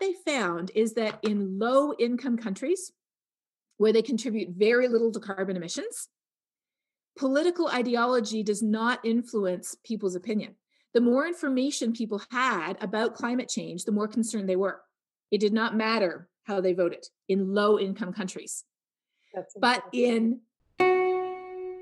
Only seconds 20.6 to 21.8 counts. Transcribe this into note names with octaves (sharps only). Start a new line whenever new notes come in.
F#4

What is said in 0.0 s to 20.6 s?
they found is that in low income countries, where they contribute very little to carbon emissions, political ideology does not influence people's opinion. The more information people had about climate change, the more concerned they were. It did not matter how they voted in low income countries. but in